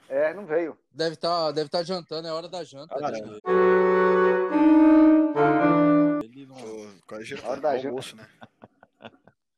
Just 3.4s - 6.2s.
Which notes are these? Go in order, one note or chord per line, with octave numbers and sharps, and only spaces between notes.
F#3 F#4 G4 A4 B4
D4 D#4
D3 D#4 F4 A4
E3 D4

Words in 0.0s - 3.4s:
É, não veio. Deve estar deve tá jantando, é hora da janta. Ah, né? é.